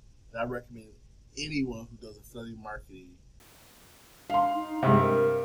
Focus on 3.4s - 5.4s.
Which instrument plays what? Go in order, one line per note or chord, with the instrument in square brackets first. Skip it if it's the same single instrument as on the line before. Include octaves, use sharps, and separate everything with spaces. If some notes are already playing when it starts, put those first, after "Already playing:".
[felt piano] F5 C6
[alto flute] D#4
[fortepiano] G2 C3 [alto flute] G#3
[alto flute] A#4